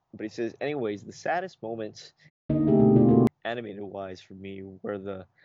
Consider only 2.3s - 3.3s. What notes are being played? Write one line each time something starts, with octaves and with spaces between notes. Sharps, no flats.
D3 A#3 D#4 D#5
C3 A3 G4 G#4 E5
B2
C3 E4 F4 D5
A#3 F#4 A4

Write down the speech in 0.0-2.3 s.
but he says, anyways, the saddest moments,